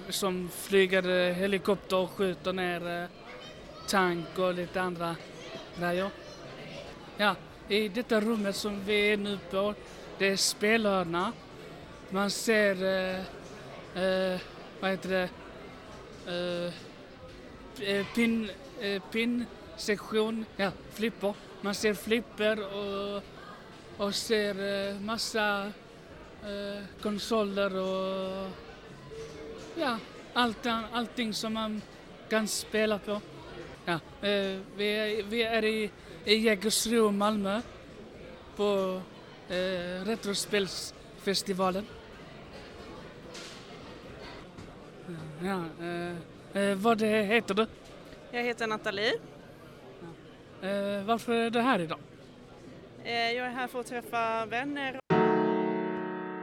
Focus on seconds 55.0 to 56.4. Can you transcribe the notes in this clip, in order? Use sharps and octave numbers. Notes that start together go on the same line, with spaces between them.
D#3 F#3 A3